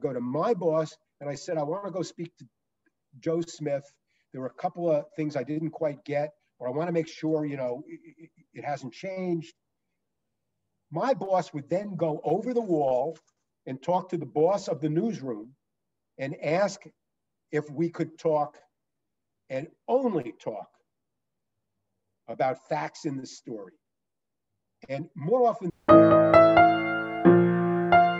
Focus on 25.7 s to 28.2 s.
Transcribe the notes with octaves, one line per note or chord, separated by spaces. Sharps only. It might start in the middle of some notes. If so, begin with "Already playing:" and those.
A2 E3 D#5
D#5
E5
F5
A#2 F3
F5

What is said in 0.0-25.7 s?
go to my boss and I said, I want to go speak to Joe Smith. There were a couple of things I didn't quite get, or I want to make sure, you know, it, it hasn't changed. My boss would then go over the wall and talk to the boss of the newsroom and ask if we could talk and only talk about facts in the story. And more often